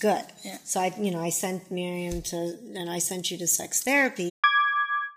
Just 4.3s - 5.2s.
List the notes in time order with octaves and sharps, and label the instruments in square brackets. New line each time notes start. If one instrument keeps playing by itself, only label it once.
[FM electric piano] D6 G#6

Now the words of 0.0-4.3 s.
Good. Yeah. So I, you know, I sent Miriam to, and I sent you to sex therapy.